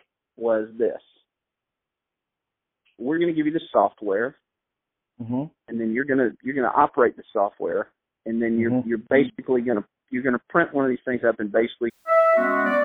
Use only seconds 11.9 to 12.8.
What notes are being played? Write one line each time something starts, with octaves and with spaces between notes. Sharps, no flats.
E5
G#3 B3 C#4 F#4
D5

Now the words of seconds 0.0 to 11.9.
was this: We're going to give you the software, hmm and then you're going to you're going to operate the software, and then you're Mhm. you're basically going to you're going to print one of these things up, and basically